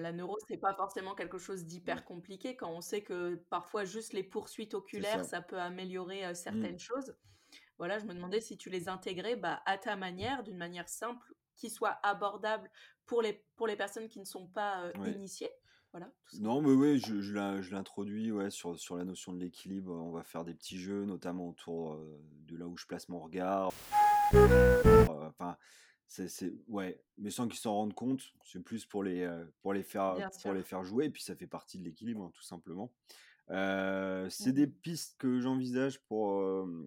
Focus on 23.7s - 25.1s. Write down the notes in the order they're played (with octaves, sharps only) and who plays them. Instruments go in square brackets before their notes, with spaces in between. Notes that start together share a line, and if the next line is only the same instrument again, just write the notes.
[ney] G#5
[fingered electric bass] B1 [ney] G#4
[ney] B4
[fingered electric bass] D1 A#1 A2 [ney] A4